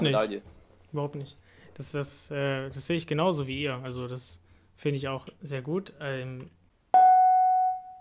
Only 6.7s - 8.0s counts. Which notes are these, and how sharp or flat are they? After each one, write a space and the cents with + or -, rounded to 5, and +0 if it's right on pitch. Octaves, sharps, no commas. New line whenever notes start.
F#5 +5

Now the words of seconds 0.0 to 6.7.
Medaille. Nicht. Überhaupt nicht. Das, das, äh, das sehe ich genauso wie ihr. Also das finde ich auch sehr gut. Ähm,